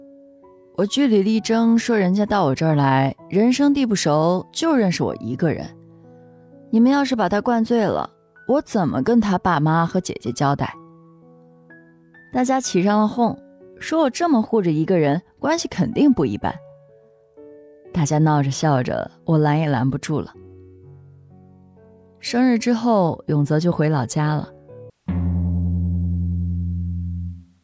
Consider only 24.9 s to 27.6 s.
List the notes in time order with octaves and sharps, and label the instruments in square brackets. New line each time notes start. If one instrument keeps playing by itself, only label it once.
[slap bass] F2 F#3